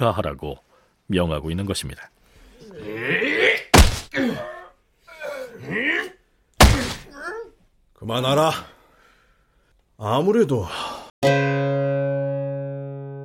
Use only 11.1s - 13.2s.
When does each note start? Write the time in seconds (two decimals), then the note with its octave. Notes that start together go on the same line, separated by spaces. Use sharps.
11.23 C#3 B4 C5